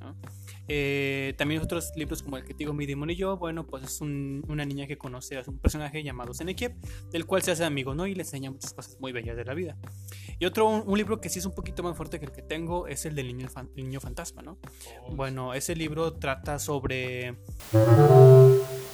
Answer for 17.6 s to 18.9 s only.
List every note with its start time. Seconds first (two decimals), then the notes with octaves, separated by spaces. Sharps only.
17.74 A2
17.85 A#2
17.97 D3
18.08 C3